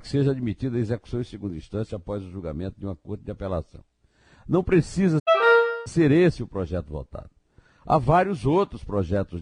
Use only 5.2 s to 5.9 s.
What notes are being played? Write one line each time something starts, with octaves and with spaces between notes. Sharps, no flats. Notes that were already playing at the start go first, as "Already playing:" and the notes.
E5
G4
A#4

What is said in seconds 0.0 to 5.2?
que seja admitida a execução em segunda instância após o julgamento de uma corte de apelação. Não precisa